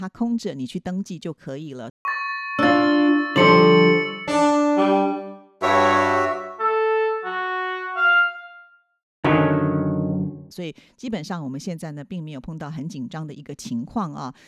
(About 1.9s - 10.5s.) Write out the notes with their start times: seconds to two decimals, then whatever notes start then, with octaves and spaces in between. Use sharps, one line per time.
2.05 C#6 A6
2.59 D4 F4 E6 A6
3.36 D3 F3 G3 A4 C5 C#7 F#7
4.28 D4
4.77 G3
5.62 G2 F#4 C#5 E5
6.60 A4
7.25 F#4
7.97 F5
9.24 F#2 D3 D#3 F#3 C#4